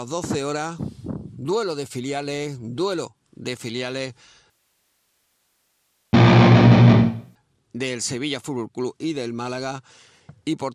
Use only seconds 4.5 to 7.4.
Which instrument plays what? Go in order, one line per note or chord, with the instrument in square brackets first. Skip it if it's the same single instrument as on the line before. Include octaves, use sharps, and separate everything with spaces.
[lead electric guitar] B1 A#2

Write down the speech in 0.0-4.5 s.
las 12 horas, duelo de filiales, duelo de filiales